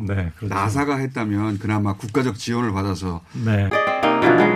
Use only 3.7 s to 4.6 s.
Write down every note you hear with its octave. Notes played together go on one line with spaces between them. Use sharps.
G#4 D5 D#5
C4
C3 A#3 C#4 D#4
B2 D3 E3 F3
F#3 G#3 B3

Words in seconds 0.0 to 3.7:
네, 그렇죠. 나사가 했다면 그나마 국가적 지원을 받아서 네.